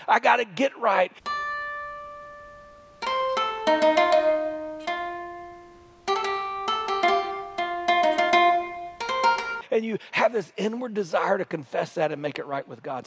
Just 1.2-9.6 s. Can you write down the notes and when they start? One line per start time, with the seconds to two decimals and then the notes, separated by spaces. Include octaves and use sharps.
1.26 D5
3.02 A#4
3.06 C5
3.37 A4
3.67 D#4
3.82 D#4
3.97 F4
4.12 D#4
4.87 F4
6.08 G4
6.16 A4
6.24 G4
6.68 A4
6.88 G4
7.03 F4
7.08 G4
7.58 F4
7.88 F4
8.03 D#4
8.18 F4
8.33 F4
9.00 A#4
9.09 C5
9.24 A#4
9.38 A#4